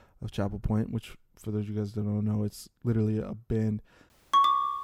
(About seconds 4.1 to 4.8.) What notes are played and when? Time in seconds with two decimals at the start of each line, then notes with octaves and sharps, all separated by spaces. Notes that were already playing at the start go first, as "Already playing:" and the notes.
4.33 C#6
4.44 D6